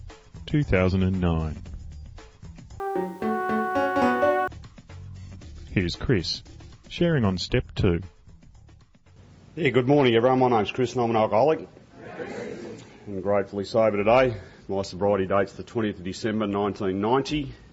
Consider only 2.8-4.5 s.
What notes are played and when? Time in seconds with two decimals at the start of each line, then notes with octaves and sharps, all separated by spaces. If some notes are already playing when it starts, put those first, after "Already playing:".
Already playing: G4
2.95 F#3
3.22 A3 F#4
3.49 A3
3.75 C#4
3.96 C#4
4.02 B3
4.22 D4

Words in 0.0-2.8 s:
2009.